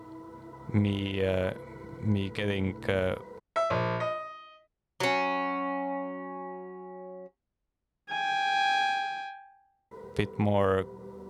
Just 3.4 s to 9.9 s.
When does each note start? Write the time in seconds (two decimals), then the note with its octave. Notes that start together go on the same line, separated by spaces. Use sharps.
3.56 E5
3.70 A#1
4.00 D#5
5.00 F#3 C#4
8.10 G5 G#5